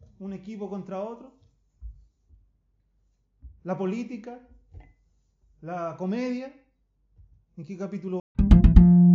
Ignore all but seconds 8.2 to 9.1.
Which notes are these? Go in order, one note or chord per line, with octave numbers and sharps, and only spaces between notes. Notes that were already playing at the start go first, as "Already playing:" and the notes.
G3
F3
E3
F3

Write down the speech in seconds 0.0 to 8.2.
un equipo contra otro, la política, la comedia, ¿en qué capítulo